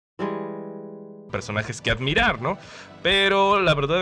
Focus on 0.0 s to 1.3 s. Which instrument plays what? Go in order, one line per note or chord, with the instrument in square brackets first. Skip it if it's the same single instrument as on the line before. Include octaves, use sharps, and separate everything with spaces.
[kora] E3 G3 G#3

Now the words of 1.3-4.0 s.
personajes que admirar, ¿no? Pero la verdad